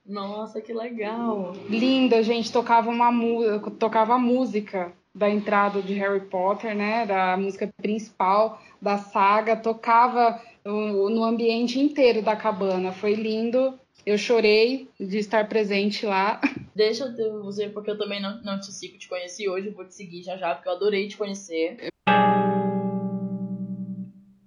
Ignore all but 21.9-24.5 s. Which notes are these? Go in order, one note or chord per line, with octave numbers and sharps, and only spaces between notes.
B1 G3 G4 G#4 C5 A5